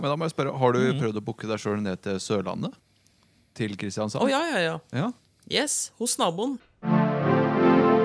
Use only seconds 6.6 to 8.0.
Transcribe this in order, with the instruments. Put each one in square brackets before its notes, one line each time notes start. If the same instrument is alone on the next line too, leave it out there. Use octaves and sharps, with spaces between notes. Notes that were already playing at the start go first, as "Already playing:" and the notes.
[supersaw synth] D3 F3 A3
A2 F3 C4 G4
[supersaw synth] F3 C4 F4 A4 [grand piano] G3
[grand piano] A3
C4
A3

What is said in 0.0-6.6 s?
Men da må jeg spørre, har du Mm. prøvd å booke deg sjøl ned til Sørlandet? Til Kristiansand? Å ja, ja, ja. Ja, Yes, hos naboen.